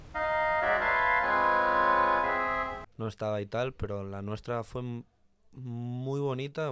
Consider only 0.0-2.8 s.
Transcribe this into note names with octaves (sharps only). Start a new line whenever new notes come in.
D#4 D#5 F5
G#3 D#4 F#4 C#5 D5 E5
B4 C#5 E5 F5 A5 C6
G#3 C4 F4 B4 C#5 G#5
C4 G#4 E5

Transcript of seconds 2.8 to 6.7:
no estaba y tal, pero la nuestra fue muy bonita.